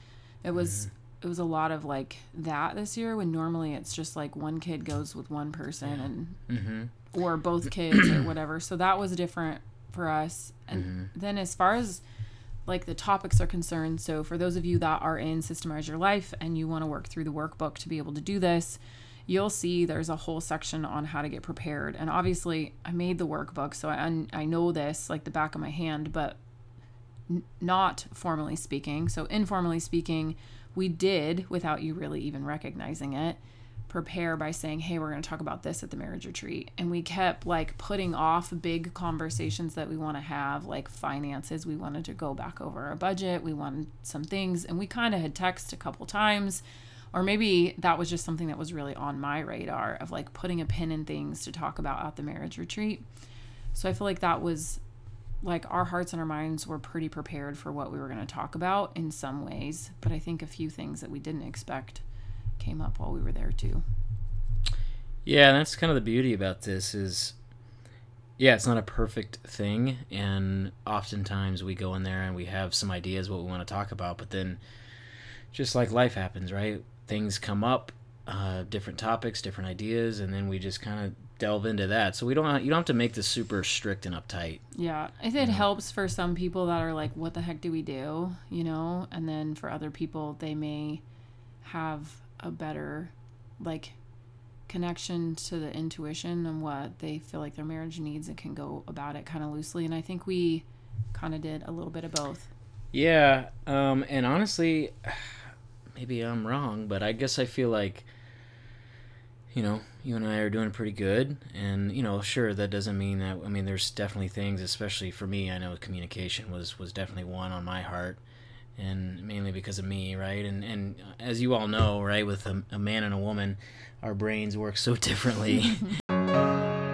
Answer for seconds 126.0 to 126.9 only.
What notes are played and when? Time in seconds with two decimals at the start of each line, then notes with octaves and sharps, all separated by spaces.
126.09 F#2 C#5
126.27 C#5
126.34 C#3 D#5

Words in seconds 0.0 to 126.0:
It was it was a lot of like that this year when normally it's just like one kid goes with one person and hmm or both kids or whatever. So that was different for us. And then as far as like the topics are concerned, so for those of you that are in Systemize Your Life and you want to work through the workbook to be able to do this, you'll see there's a whole section on how to get prepared. And obviously, I made the workbook, so I I know this like the back of my hand, but n- not formally speaking. So informally speaking, we did without you really even recognizing it prepare by saying, Hey, we're going to talk about this at the marriage retreat. And we kept like putting off big conversations that we want to have, like finances. We wanted to go back over our budget. We wanted some things. And we kind of had text a couple times. Or maybe that was just something that was really on my radar of like putting a pin in things to talk about at the marriage retreat. So I feel like that was like our hearts and our minds were pretty prepared for what we were going to talk about in some ways. But I think a few things that we didn't expect came up while we were there too. yeah, that's kind of the beauty about this is, yeah, it's not a perfect thing, and oftentimes we go in there and we have some ideas what we want to talk about, but then just like life happens, right? Things come up, uh, different topics, different ideas, and then we just kind of delve into that. So we don't you don't have to make this super strict and uptight. Yeah, if it helps for some people that are like, "What the heck do we do?" You know, and then for other people, they may have a better like connection to the intuition and what they feel like their marriage needs and can go about it kind of loosely. And I think we kind of did a little bit of both. Yeah, um, and honestly, maybe I'm wrong, but I guess I feel like, you know, you and I are doing pretty good. And, you know, sure, that doesn't mean that, I mean, there's definitely things, especially for me, I know communication was, was definitely one on my heart. And mainly because of me, right? And and as you all know, right, with a, a man and a woman, our brains work so differently,